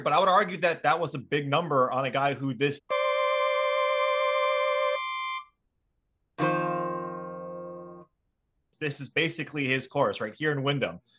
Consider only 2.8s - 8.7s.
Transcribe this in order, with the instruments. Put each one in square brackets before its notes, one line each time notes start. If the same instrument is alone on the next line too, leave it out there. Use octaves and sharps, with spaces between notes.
[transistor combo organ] C5 D5 [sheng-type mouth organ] C6 D6
[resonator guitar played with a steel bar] F2 D#3 F3 C5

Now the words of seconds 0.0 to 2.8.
but I would argue that that was a big number on a guy who this